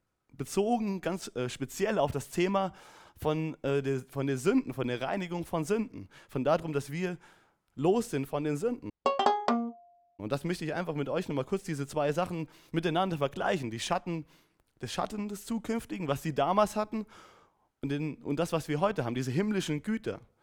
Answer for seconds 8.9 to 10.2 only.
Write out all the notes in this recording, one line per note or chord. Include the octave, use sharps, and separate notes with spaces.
C#5
G4
G#4
A#3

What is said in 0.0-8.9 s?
bezogen, ganz äh, speziell auf das Thema von, äh, der, von der Sünden, von der Reinigung von Sünden, von darum, dass wir los sind von den Sünden.